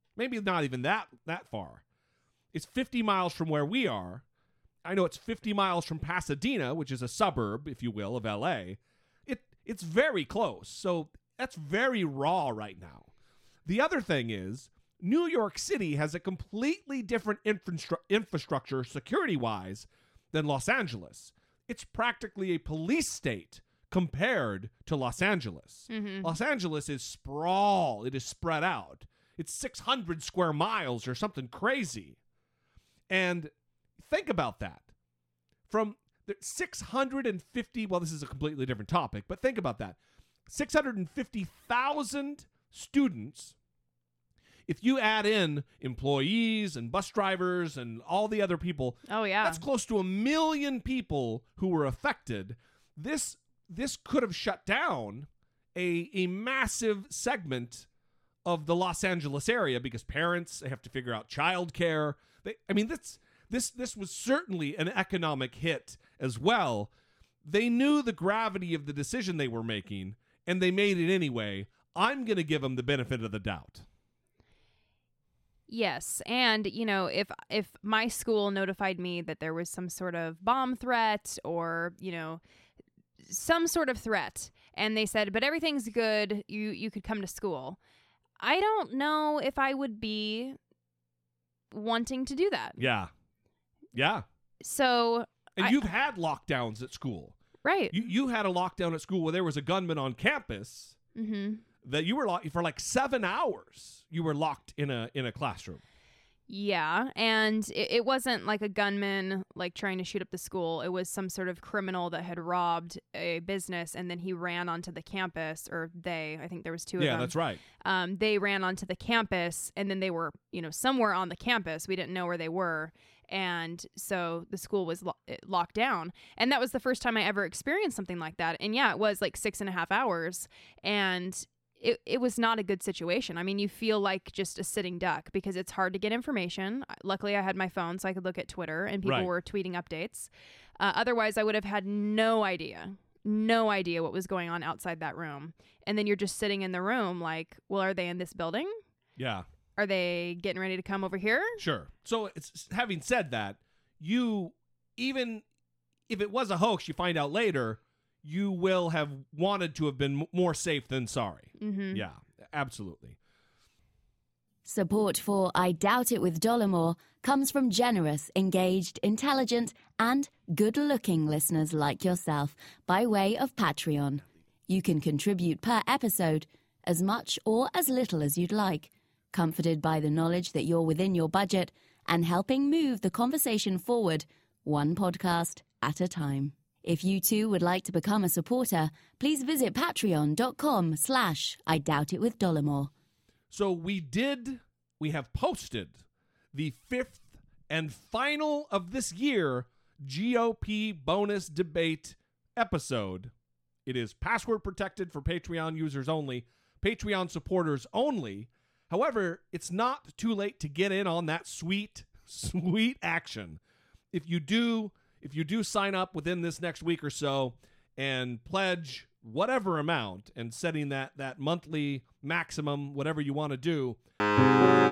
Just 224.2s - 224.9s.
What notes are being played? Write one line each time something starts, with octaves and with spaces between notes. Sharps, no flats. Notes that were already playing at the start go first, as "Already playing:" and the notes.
Already playing: G#2
C3
F#3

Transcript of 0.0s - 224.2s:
Maybe not even that that far. It's fifty miles from where we are. I know it's fifty miles from Pasadena, which is a suburb, if you will, of L.A. It it's very close. So that's very raw right now. The other thing is New York City has a completely different infrastru- infrastructure security wise than Los Angeles. It's practically a police state compared to Los Angeles. Mhm. Los Angeles is sprawl, it is spread out. It's 600 square miles or something crazy. And think about that. From 650, well, this is a completely different topic, but think about that. 650,000 students. If you add in employees and bus drivers and all the other people, Oh yeah. that's close to a million people who were affected. This this could have shut down a a massive segment of the Los Angeles area because parents they have to figure out childcare. They, I mean, this this this was certainly an economic hit as well. They knew the gravity of the decision they were making, and they made it anyway. I'm going to give them the benefit of the doubt. Yes, and you know, if if my school notified me that there was some sort of bomb threat or, you know, some sort of threat and they said, "But everything's good. You you could come to school." I don't know if I would be wanting to do that. Yeah, yeah. So, And I- you've had lockdowns at school. right. You you had a lockdown at school where there was a gunman on campus mhm. that you were locked for like seven hours. You were locked in a in a classroom. Yeah, and it, it wasn't like a gunman like trying to shoot up the school. It was some sort of criminal that had robbed a business and then he ran onto the campus or they, I think there was two of them. Yeah, that's right. Um, they ran onto the campus and then they were, you know, somewhere on the campus. We didn't know where they were. And so the school was lo- locked down. And that was the first time I ever experienced something like that. And yeah, it was like six and a half hours. And it, it was not a good situation. I mean, you feel like just a sitting duck because it's hard to get information. Luckily, I had my phone so I could look at Twitter and people Right. were tweeting updates. Uh, otherwise, I would have had no idea, no idea what was going on outside that room. And then you're just sitting in the room like, well, are they in this building? Yeah, Are they getting ready to come over here? sure. So it's having said that, you even if it was a hoax, you find out later, you will have wanted to have been more safe than sorry. Mhm. Yeah, absolutely. Support for I Doubt It with Dollemore comes from generous, engaged, intelligent, and good looking listeners like yourself by way of Patreon. You can contribute per episode as much or as little as you'd like, comforted by the knowledge that you're within your budget and helping move the conversation forward one podcast at a time. If you too would like to become a supporter, please visit patreon.com slash I Doubt It with Dollemore. So we did, we have posted the fifth and final of this year GOP bonus debate episode. It is password protected for Patreon users only, Patreon supporters only. However, it's not too late to get in on that sweet, sweet action. If you do, if you do sign up within this next week or so and pledge whatever amount and setting that that monthly maximum, whatever you want to do,